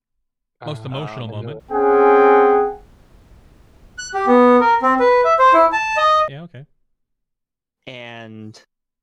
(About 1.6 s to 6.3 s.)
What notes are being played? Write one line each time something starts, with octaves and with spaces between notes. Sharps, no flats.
C4 C#4 G#4 F#5 G5
F#6
G4
B3
A#4
C4
B4
E5
C5
E4
A5
D#5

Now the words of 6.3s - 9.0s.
Yeah, okay. and